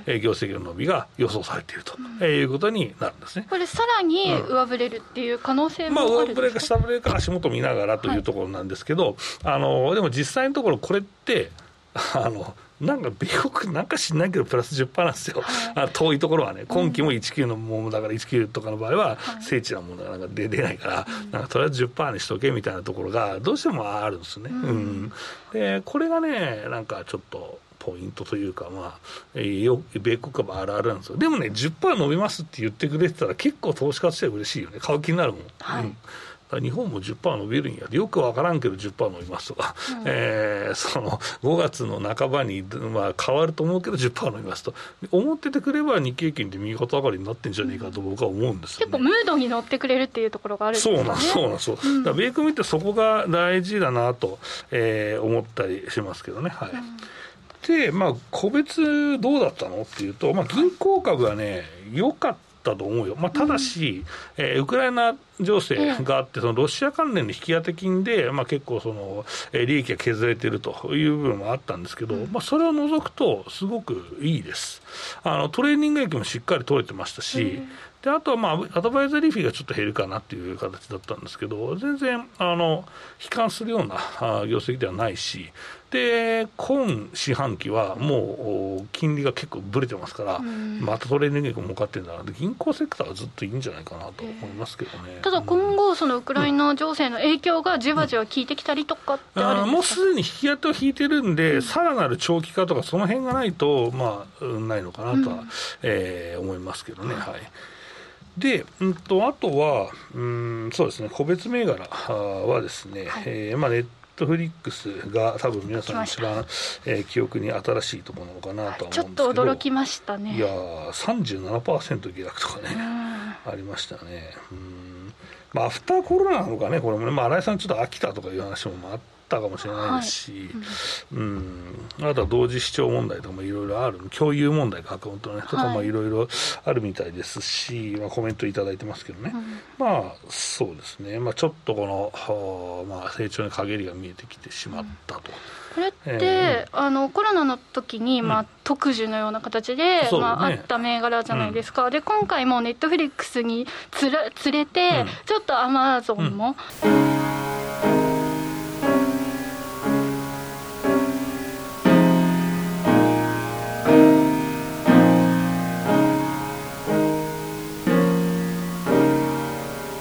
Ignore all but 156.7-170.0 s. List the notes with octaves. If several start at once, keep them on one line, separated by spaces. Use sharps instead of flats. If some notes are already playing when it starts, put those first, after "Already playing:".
C#3 G#3 D#4
C3 D#3 G#3 D#4
C3 G3 C#4
C#3 G#3 C#4
C3 G3 C#4
C3 F3 G#3 D#4
A#2 G#3 D#4
C3 D#3 A#3 D#4
A#2 F3 C4 D#4
C#3 G#3 D#4
D#3 G#3 D#4
F3 A#3 C#4
C#3 G3 A#3 D#4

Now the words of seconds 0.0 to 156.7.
業績の伸びが予想されていると。いうことになるんですね。これさらに上振れるっていう可能性もあるまあ、上振れか下振れか足元見ながらというところなんですけど、はい、あのでも実際のところこれって あのなんか米国なんか知んないけど、プラス10%なんですよ、はい、遠いところはね、今期も19のものだから、19とかの場合は、精緻なものがなんか出ないから、なんかとりあえず10%にしとけみたいなところが、どうしてもあるんですね。うん、で、これがね、なんかちょっと。ポイントというか、まあ、よ米国株あるあるなんですよ。でもね、10%伸びますって言ってくれてたら、結構投資家としては嬉しいよね。買う気になるもん。はい、うん 日本も10%伸びるんや。よく分からんけど10%伸びますとか、うん、えー、その5月の半ばに、まあ、変わると思うけど10%伸びますと。思っててくれば日経平均で右肩上がりになってんじゃねえかと僕は思うんですよ、ね、結構ムードに乗ってくれるっていうところがあるんですね。そうなんそうなんそう、うん、だ米国ってそこが大事だなと、えー、思ったりしますけどね。はい、うん。で、まあ、個別どうだったのっていうと、まあ、銀行株はね、良かったと思うよ、まあ、ただし、うん、えー、ウクライナ情勢があって、そのロシア関連の引き当て金で、まあ、結構その、えー、利益が削られているという部分もあったんですけど、うん、まあ、それを除くと、すごくいいです。あのトレーニング益もしっかり取れてましたし、であとは、まあ、アドバイザリーフィーがちょっと減るかなっていう形だったんですけど、全然あの悲観するような業績ではないし、で今四半期はもう金利が結構ぶれてますから、またトレーニングも儲かってるんだな銀行セクターはずっといいんじゃないかなと思いますけどね。ただ今後、そのウクライナ情勢の影響がじわじわ効いてきたりとかってあうん、もうすでに引き当てを引いてるんで、さ、ら、なる長期化とか、その辺がないと、まあ、ないのかなとは、うん、えー、思いますけどね。はいで、うんと、あとは、うん、そうですね、個別銘柄はですね、はい、えー、まあ、ネットフリックスが多分皆さん一番、えー、記憶に新しいところなのかなとは思うんですけど、ちょっと驚きましたね。いやー、37%下落とかね、ありましたね。うん。まあ、アフターコロナなのかね、これもね、まあ、新井さん、ちょっと飽きたとかいう話もあったかもしれないですし、はい。うん、あとは同時視聴問題とかもいろいろある、共有問題がアカウントね、とかもい。ろいろあるみたいですし、まあ、コメントいただいてますけどね、うん、まあそうですね、まあ、ちょっとこの、まあ、成長に陰りが見えてきてしまったと。これって、えー、あのコロナの時に、まあ、特需のような形で、ね、まあ、あった銘柄じゃないですか、うん、で今回もネットフリックスにつら連れて、うん、ちょっとアマゾンも、うん、